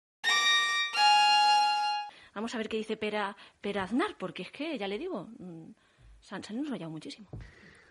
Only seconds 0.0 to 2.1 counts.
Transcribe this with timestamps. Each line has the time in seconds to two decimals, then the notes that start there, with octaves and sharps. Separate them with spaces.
0.24 D6 A#6
0.94 G#5 F6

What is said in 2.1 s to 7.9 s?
Vamos a ver qué dice Pera, Pera Aznar, porque es que, ya le digo, mm, se han, enrollado muchísimo.